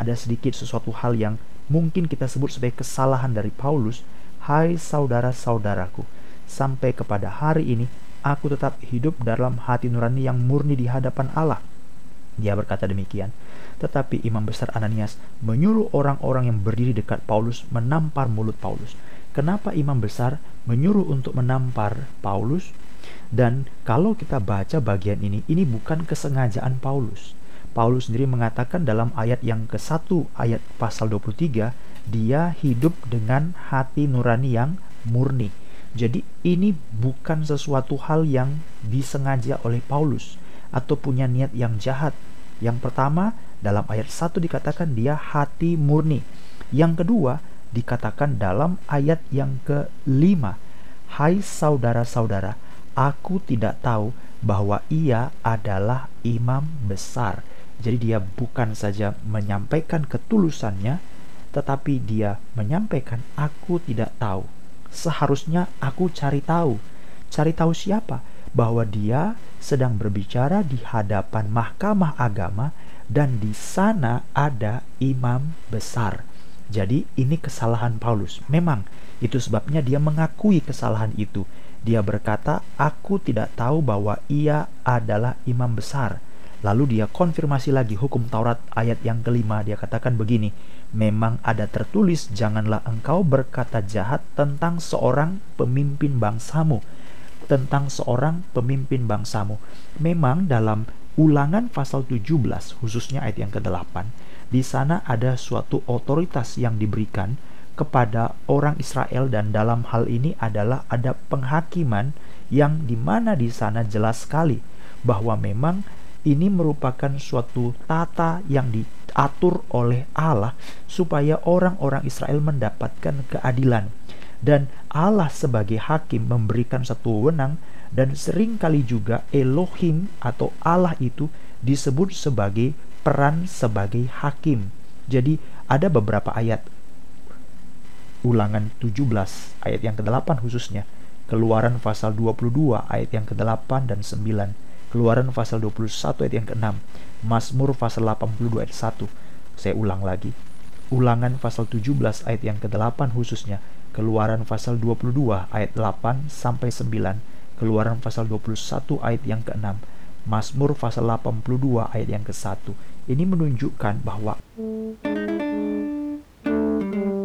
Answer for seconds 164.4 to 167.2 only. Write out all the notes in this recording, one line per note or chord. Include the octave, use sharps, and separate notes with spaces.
A3
G#3 D4
D#4
E4
D4
G#3
A3 D4
G3
G3 G#3